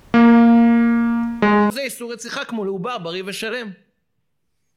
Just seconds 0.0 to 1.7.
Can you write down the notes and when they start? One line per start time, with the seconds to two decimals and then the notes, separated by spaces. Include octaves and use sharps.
0.14 A#3
1.42 G#3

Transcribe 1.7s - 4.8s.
זה איסור רציחה כמו לעובר בריא ושלם.